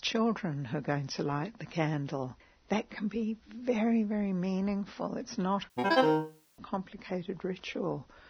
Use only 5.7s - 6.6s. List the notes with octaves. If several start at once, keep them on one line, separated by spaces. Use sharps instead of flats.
B2
G3
E4
C4
D#3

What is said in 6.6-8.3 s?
a complicated ritual,